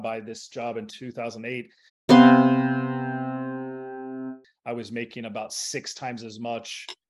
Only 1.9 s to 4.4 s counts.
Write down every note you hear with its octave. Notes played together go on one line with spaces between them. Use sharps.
C3 B3 F5 C6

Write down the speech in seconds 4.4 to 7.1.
I was making about six times as much